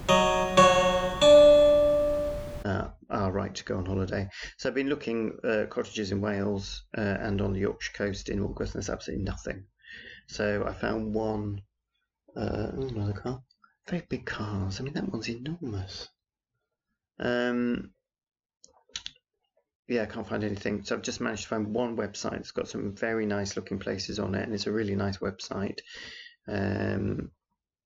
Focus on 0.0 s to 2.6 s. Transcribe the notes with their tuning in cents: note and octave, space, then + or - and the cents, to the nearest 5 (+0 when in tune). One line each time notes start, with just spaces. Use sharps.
F#3 +0 D#5 +0
F#3 -35 F#4 +0 C#5 +0
D4 +0 G#5 +45